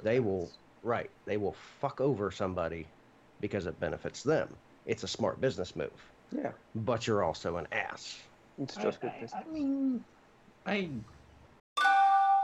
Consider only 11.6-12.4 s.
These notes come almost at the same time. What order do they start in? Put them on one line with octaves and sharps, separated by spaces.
D6 F#6 G5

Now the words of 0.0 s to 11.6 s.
they will right they will fuck over somebody because it benefits them. It's a smart business move Yeah, but you're also an ass. it's I, just good I, business. I mean, I,